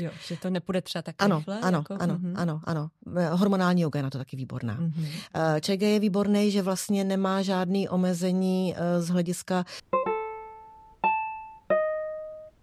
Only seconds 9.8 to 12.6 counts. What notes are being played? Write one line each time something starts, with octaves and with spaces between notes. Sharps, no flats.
C5
A4
A5
D#5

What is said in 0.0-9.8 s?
Jo, že to nepůjde třeba tak ano, rychle? Ano, jako, ano, uh-huh. ano, ano. Hormonální yoga je na to taky výborná. Uh-huh. Čege je výborný, že vlastně nemá žádný omezení eh, z hlediska